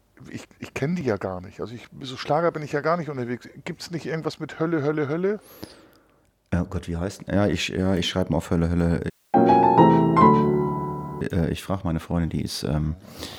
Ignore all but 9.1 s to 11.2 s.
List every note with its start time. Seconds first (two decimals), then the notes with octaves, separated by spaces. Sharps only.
9.34 B2 F#3 A#3 C#4 F4 G5
9.49 G#5
9.63 A5
9.77 E2 C3 E3 A3 C4 A#5
10.17 C6
10.21 D2 D3 F#3 A3 B5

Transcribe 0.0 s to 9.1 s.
ich ich kenne die ja gar nicht. Also ich, so Schlager bin ich ja gar nicht unterwegs. Gibt es nicht irgendwas mit Hölle, Hölle, Hölle? Oh Gott, wie heißt Ja, ich, ja, ich schreibe mal auf Hölle, Hölle.